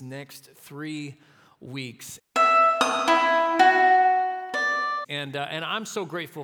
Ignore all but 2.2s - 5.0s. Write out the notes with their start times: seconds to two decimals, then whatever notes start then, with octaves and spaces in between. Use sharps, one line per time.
2.36 E5
2.81 D#6
3.08 E4
3.59 F#4
4.54 D5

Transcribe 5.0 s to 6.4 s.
And, uh, and I'm so grateful